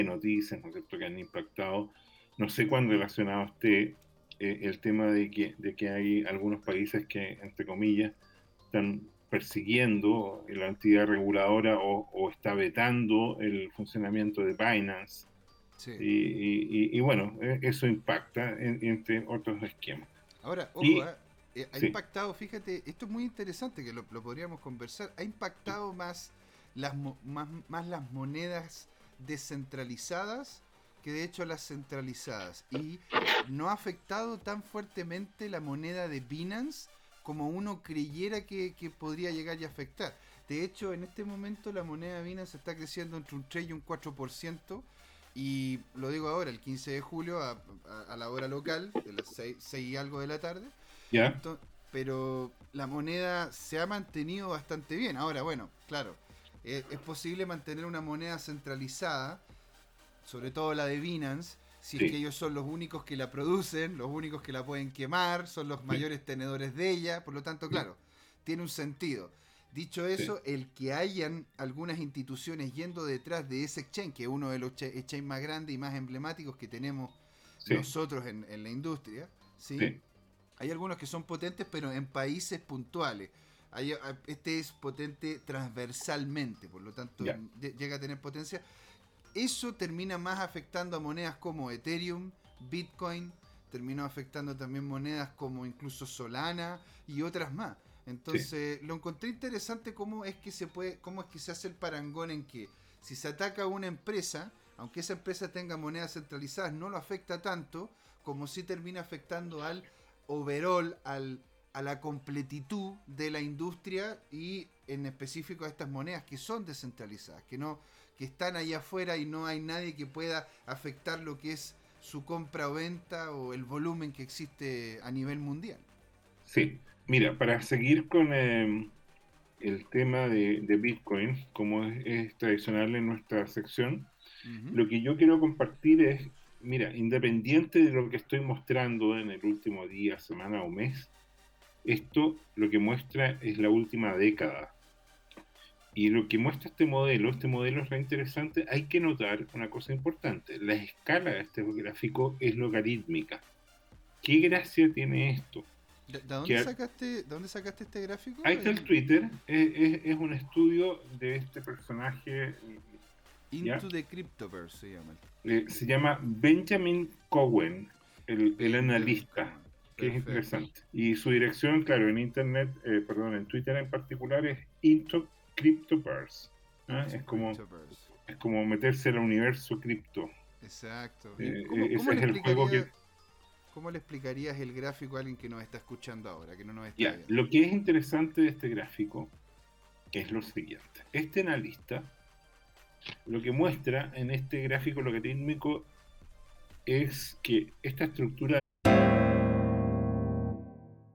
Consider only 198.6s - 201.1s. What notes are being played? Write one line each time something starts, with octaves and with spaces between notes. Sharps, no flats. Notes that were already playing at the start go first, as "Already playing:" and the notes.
D#2 A2 G3 C4 E4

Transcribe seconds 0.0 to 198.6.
noticias, ¿no es cierto?, que han impactado no sé cuán relacionado esté eh, el tema de que, de que hay algunos países que, entre comillas, están persiguiendo la entidad reguladora o, está vetando el funcionamiento de Binance. Y, bueno, e, eso impacta entre otros esquemas. Ahora, ojo, eh, eh, ha impactado, fíjate, esto es muy interesante que lo, podríamos conversar, ha impactado más las, más, más las monedas descentralizadas que de hecho las centralizadas y no ha afectado tan fuertemente la moneda de Binance como uno creyera que, podría llegar a afectar. De hecho, en este momento la moneda de Binance está creciendo entre un 3 y un 4%. Y lo digo ahora, el 15 de julio, a, la hora local, de las 6, y algo de la tarde. Ya. Pero la moneda se ha mantenido bastante bien. Ahora, bueno, claro, es posible mantener una moneda centralizada sobre todo la de Binance, si es que ellos son los únicos que la producen, los únicos que la pueden quemar, son los mayores tenedores de ella, por lo tanto, claro, tiene un sentido. Dicho eso, el que hayan algunas instituciones yendo detrás de ese exchange, que es uno de los exchanges más grandes y más emblemáticos que tenemos nosotros en, la industria, ¿sí? hay algunos que son potentes, pero en países puntuales. este es potente transversalmente, por lo tanto llega a tener potencia eso termina más afectando a monedas como Ethereum, Bitcoin, terminó afectando también monedas como incluso Solana y otras más. Entonces, lo encontré interesante cómo es que se puede, cómo es que se hace el parangón en que si se ataca a una empresa, aunque esa empresa tenga monedas centralizadas, no lo afecta tanto como si termina afectando al overall, al, a la completitud de la industria y en específico a estas monedas que son descentralizadas, que no que están allá afuera y no hay nadie que pueda afectar lo que es su compra o venta o el volumen que existe a nivel mundial. Sí, mira, para seguir con em, el tema de, Bitcoin, como es, tradicional en nuestra sección, lo que yo quiero compartir es, mira, independiente de lo que estoy mostrando en el último día, semana o mes, esto lo que muestra es la última década Y lo que muestra este modelo, este modelo es re interesante, hay que notar una cosa importante, la escala de este gráfico es logarítmica. ¿Qué gracia tiene esto? ¿De, dónde, sacaste, dónde sacaste este gráfico? Ahí está el Twitter, es, es, un estudio de este personaje. Into the Cryptoverse se llama. Eh, se llama Benjamin Cowen, el, el analista que es interesante. Y su dirección, claro, en internet, eh, perdón, en Twitter en particular es Into Cryptoverse. ¿ah? Es como es como meterse al universo cripto. Exacto. Eh, ¿Cómo, eh, ese es el juego que... ¿Cómo le explicarías el gráfico a alguien que nos está escuchando ahora, que no nos está viendo? Lo que es interesante de este gráfico es lo siguiente. Este analista lo que muestra en este gráfico logarítmico es que esta estructura